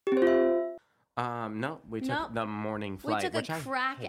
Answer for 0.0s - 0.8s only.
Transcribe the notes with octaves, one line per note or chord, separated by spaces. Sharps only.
G4
C4
C5
F4
E5